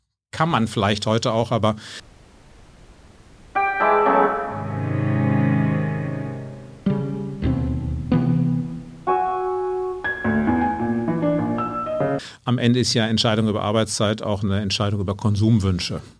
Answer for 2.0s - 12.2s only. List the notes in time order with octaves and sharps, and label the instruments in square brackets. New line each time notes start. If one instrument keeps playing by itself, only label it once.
[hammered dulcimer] G4 G5
E3 G#3 E4 A5
C#3 F#3 A3 B3
[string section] G#2 C3 D#3 C#4
[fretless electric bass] C#3 G3
D1 D#2 B2 C4
C3 E3 B3
[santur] F#4 G#5 E6
[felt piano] G#6
D2
E2
G#5
A#2
E3
D4
A#1
E6
D#5
C#3